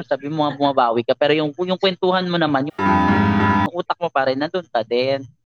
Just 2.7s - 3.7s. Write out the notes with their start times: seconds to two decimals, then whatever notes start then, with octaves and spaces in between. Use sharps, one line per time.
2.79 G2
2.86 F2
3.08 G#2
3.12 G2
3.40 G2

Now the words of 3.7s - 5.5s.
yung utak mo pa rin, nandun pa din.